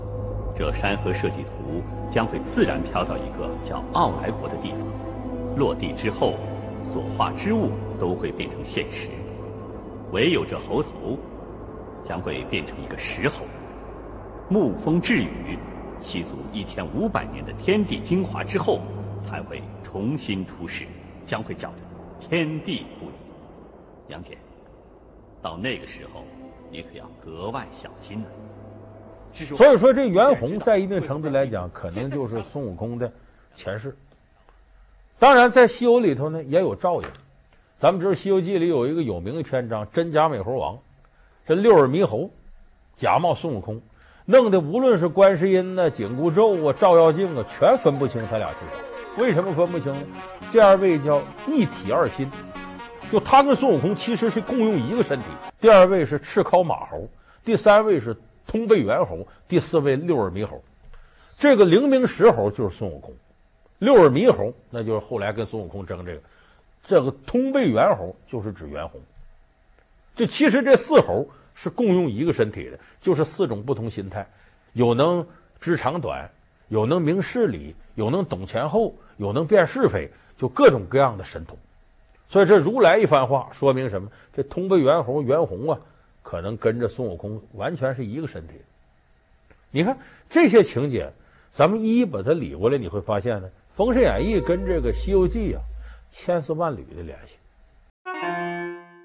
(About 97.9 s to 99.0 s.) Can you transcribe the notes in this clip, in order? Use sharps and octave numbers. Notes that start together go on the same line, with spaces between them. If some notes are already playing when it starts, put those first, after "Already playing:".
F#4
D#4
F3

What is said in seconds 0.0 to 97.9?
这山河社稷图将会自然飘到一个叫奥来国的地方，落地之后，所画之物都会变成现实。唯有这猴头，将会变成一个石猴。沐风治雨，吸足一千五百年的天地精华之后，才会重新出世，将会叫得天地不离。杨戬。到那个时候，你可要格外小心了。所以说，这袁弘在一定程度来讲，可能就是孙悟空的前世。当然，在《西游》里头呢，也有照应。咱们知道，《西游记》里有一个有名的篇章——真假美猴王。这六耳猕猴假冒孙悟空，弄得无论是观世音呐、紧箍咒啊、照妖镜啊，全分不清他俩是谁。为什么分不清呢？这二位叫一体二心。就他跟孙悟空其实是共用一个身体。第二位是赤尻马猴，第三位是通背猿猴，第四位六耳猕猴。这个灵明石猴就是孙悟空，六耳猕猴那就是后来跟孙悟空争这个。这个通背猿猴就是指猿猴。就其实这四猴是共用一个身体的，就是四种不同心态：有能知长短，有能明事理，有能懂前后，有能辨是非，就各种各样的神通。所以这如来一番话说明什么？这通背猿猴袁弘啊，可能跟着孙悟空完全是一个身体。你看这些情节，咱们一一把它理过来，你会发现呢，《封神演义》跟这个《西游记》啊，千丝万缕的联系。